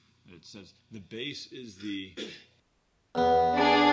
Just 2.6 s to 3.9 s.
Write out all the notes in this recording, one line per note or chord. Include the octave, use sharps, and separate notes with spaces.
E2 B3
D4 G#4